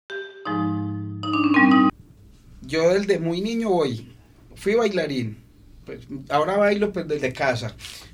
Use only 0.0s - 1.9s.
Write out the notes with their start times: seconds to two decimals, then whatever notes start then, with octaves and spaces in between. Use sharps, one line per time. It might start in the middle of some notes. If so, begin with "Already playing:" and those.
0.10 G4
0.45 G#2 F3 G#3 D#4
1.23 D#4
1.33 D4
1.44 C#4
1.54 A#2 G3 C4
1.71 D#4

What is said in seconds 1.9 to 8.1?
yo desde muy niño voy, fui bailarín, pues, ahora bailo pues, desde casa,